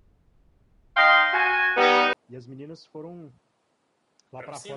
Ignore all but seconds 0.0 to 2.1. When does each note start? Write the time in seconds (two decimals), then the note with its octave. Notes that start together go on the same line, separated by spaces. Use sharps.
0.97 D#4 D#5 F5 G5 C6
1.33 F#4 G#5
1.77 G3 B3 D#4